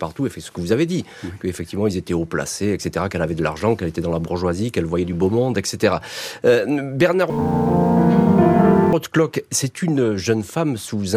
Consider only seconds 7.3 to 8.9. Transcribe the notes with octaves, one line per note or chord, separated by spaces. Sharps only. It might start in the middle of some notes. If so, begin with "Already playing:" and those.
Already playing: D3 A#3
F2
D3
F3
A#3
E3
G2
G2
F4
G2 E4
G2 A4
G4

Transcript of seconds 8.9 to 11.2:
Hautecloque, c'est une jeune femme sous